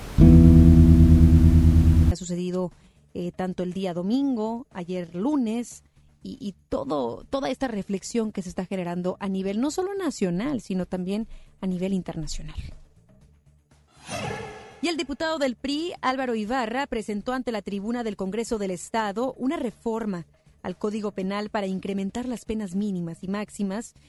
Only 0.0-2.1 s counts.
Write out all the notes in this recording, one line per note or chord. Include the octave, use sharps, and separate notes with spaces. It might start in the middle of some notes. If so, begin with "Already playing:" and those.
F1 D#2 E3 B3